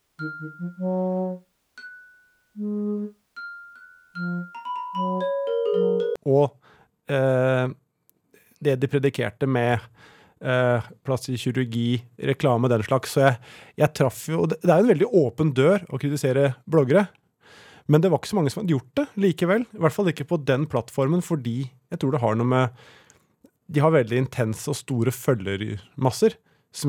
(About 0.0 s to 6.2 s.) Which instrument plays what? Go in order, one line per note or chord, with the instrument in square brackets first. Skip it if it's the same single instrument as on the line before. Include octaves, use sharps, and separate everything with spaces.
[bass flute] D#3 [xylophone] F6
[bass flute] D#3
F3
F#3
[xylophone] F#6
[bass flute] G#3
[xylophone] F6
F#6
[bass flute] F3 [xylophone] F6
[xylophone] A#5
B5
A#5
[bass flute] F#3 [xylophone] B5
[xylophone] C#5
A#4
G#4
[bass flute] F#3 [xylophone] A#4
[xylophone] B4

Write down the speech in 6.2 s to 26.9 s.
og det de predikerte med eh, plastisk kirurgi, reklame, den slags. Så jeg, jeg traff jo Det det er jo en veldig åpen dør å kritisere bloggere. Men det var ikke så mange som hadde gjort det likevel. I hvert fall ikke på den plattformen, fordi jeg tror det har noe med De har veldig intense og store følgermasser, som